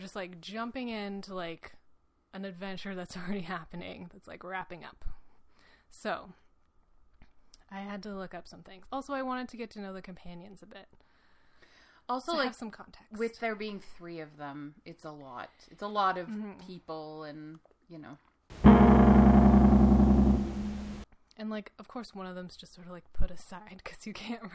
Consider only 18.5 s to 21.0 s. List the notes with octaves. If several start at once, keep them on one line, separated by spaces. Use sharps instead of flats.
C2 G#3 A#3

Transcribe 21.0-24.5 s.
and like, of course, one of them's just sort of like put aside because you can't